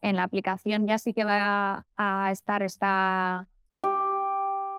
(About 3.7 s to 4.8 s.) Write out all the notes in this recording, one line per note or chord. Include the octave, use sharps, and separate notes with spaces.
G4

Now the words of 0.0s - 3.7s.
En la aplicación ya sí que va a estar esta